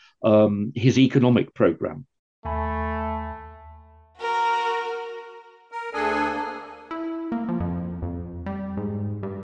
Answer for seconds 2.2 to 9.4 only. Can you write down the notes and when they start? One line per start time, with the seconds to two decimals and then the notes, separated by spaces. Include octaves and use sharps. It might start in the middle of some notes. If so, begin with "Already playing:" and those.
2.45 D#2 A3 G#5 B5
4.19 F#4 A#4
5.72 A#4
5.93 D2 D4 G#4 A4 G#5
6.32 A#3
6.91 E4
7.32 A#3
7.49 F3
7.60 F2
8.02 F2
8.46 G3
8.77 G#2
9.23 G2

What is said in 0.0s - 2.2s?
um, his economic program.